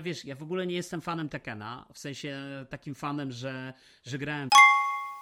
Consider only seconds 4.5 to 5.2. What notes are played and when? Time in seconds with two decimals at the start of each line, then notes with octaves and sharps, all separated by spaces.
4.52 G#5
4.55 C#6
4.58 C7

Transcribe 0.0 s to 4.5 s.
wiesz, ja w ogóle nie jestem fanem Tekena, w sensie takim fanem, że, że grałem